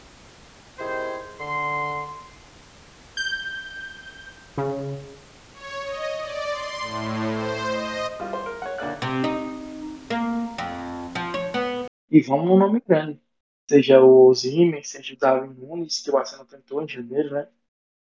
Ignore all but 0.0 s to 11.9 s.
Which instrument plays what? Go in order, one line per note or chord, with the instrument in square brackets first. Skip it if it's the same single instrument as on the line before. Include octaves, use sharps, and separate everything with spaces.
[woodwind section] C3 D#3 E4 G#4 C5
D3 C6
[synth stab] G6
C#3
[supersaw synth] C#5
D#5
D5
C6
A2
C5
D#5
[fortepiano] G3 F4
C5
A#4
C#5 F#5
D2 A#3 D5 F#6
[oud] C3
D#4
A#3
F2
F3
C#5
B3